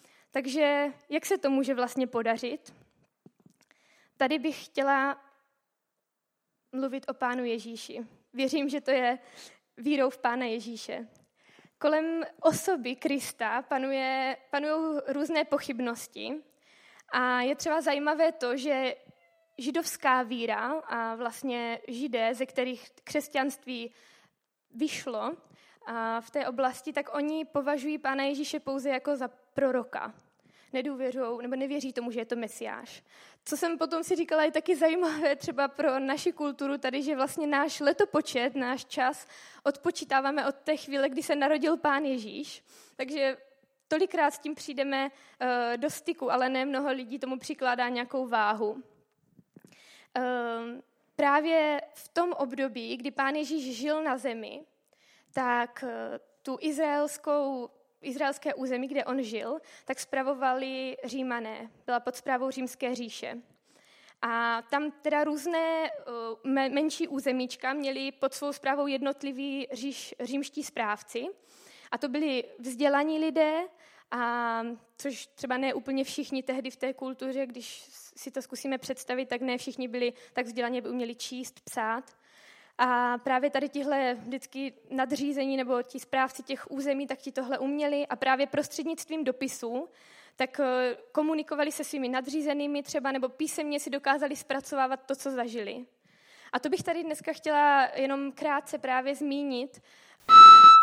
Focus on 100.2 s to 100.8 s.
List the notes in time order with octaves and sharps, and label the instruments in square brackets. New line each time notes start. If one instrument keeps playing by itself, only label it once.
[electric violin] E6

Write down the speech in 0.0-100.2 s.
Takže jak se to může vlastně podařit? Tady bych chtěla mluvit o Pánu Ježíši. Věřím, že to je vírou v Pána Ježíše. Kolem osoby Krista panuje, panují různé pochybnosti a je třeba zajímavé to, že židovská víra a vlastně židé, ze kterých křesťanství vyšlo a v té oblasti, tak oni považují Pána Ježíše pouze jako za proroka nedůvěřují nebo nevěří tomu, že je to mesiáš. Co jsem potom si říkala, je taky zajímavé třeba pro naši kulturu tady, že vlastně náš letopočet, náš čas odpočítáváme od té chvíle, kdy se narodil pán Ježíš. Takže tolikrát s tím přijdeme uh, do styku, ale ne mnoho lidí tomu přikládá nějakou váhu. Uh, právě v tom období, kdy pán Ježíš žil na zemi, tak uh, tu izraelskou izraelské území, kde on žil, tak spravovali římané. Byla pod zprávou římské říše. A tam teda různé uh, menší územíčka měli pod svou zprávou jednotliví říš, římští správci. A to byli vzdělaní lidé, a což třeba ne úplně všichni tehdy v té kultuře, když si to zkusíme představit, tak ne všichni byli tak vzdělaní, aby uměli číst, psát. A právě tady tihle vždycky nadřízení nebo ti správci těch území, tak ti tohle uměli a právě prostřednictvím dopisů tak eh, komunikovali se svými nadřízenými třeba nebo písemně si dokázali zpracovávat to, co zažili. A to bych tady dneska chtěla jenom krátce právě zmínit